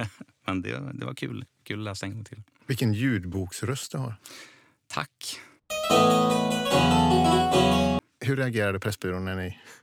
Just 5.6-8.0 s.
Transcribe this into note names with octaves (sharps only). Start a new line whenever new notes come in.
D#5
E5
A2 E3 B3 D#4 D#5
D#5
B4
B4
C#5
E2 C#3 F#3 C#4 B4
A4
F#4
E4
F#4
E2 C#3 F#3 C#4 B4
C#5